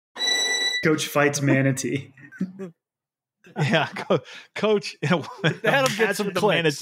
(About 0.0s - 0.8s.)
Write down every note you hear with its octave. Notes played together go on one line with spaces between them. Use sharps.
B6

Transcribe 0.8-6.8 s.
Coach fights manatee. yeah, co- coach. That'll get some with clicks.